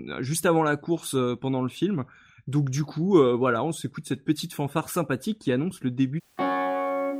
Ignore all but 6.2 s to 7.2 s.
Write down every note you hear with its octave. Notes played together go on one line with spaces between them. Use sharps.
C#4 F#4